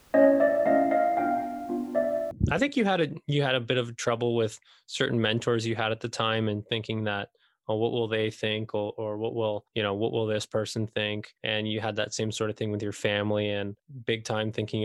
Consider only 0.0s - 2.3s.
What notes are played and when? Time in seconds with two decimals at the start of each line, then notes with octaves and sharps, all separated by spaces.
0.14 A3 C#4 E4 C#5 D#5
0.40 D5 E5
0.66 A3 C#4 E4 D#5 F5
0.91 D#5 F5
1.17 B3 D4 F4 F5 G5
1.69 B3 D4 F4
1.95 D5 E5